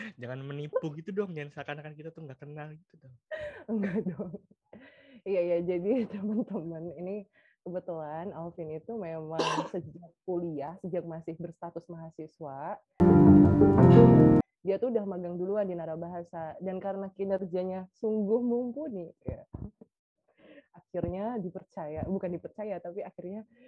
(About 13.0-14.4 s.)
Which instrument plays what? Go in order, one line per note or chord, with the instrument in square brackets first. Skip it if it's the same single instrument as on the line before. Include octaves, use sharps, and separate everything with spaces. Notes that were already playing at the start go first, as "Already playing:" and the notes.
Already playing: [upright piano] G2 G3 [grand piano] F3
[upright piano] D3
G2
G2
G3
[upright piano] C3 [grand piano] F3
[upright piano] A#3
D#3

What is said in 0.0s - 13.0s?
jangan menipu gitu dong jangan seakan-akan kita tuh nggak kenal gitu dong Enggak dong. Iya, iya. Jadi teman-teman, ini kebetulan Alvin itu memang sejak kuliah, sejak masih berstatus mahasiswa,